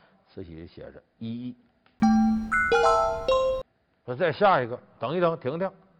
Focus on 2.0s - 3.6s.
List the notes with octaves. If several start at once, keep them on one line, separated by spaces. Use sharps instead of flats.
A3 G5
E6 F#6 C7
A#4 G5 G#5 F6
E5 G5 A5 C6 E6
C5 C6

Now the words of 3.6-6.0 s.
说再下一个，等一等，停停。